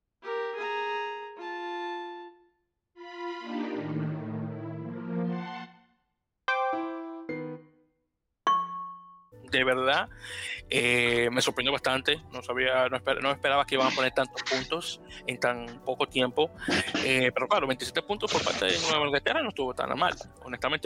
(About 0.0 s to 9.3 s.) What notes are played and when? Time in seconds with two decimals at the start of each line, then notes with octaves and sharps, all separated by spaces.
0.22 G4 A#4
0.55 G#4 A#5
1.37 F4 A5
2.94 F4 B5
3.39 A#3 D4 D#4 G4
3.73 A2 D#3
4.45 E4
4.79 F3 A#3
5.22 F#5 A5 C6
6.48 C5 G5 D6
6.73 E4
7.29 D#3 B3 C7
8.47 C#6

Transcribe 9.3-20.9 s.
de verdad eh, me sorprendió bastante. No sabía, no, esperaba que iban a poner tantos puntos en tan poco tiempo. Eh, pero claro, 27 puntos por parte de Nueva Inglaterra no estuvo tan mal, honestamente,